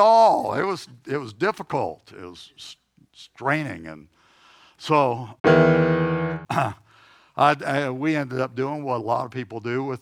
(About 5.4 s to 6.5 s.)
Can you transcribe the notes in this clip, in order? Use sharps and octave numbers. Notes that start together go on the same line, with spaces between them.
E2 D#3 E3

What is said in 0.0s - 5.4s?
all. It was it was difficult. It was straining. And so